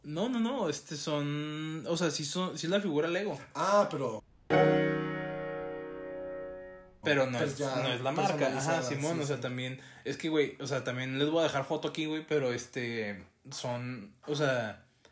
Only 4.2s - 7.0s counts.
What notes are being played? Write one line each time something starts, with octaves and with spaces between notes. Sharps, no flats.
D#3 F#3 C#4 F#5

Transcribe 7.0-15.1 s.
Pero no, es, no es la marca, ajá, Simón, o sea, también, es que, güey, o sea, también les voy a dejar foto aquí, güey, pero este, son, o sea,